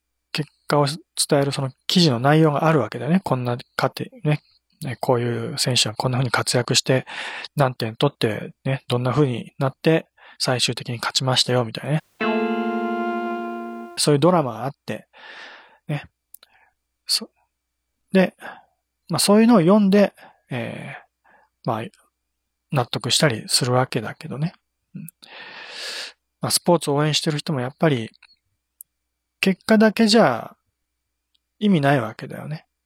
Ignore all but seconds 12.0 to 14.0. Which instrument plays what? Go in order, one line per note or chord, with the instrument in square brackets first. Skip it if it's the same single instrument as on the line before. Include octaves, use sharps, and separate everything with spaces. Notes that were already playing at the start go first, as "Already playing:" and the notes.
[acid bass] A3 [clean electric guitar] A#3 G#4 A4 [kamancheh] F4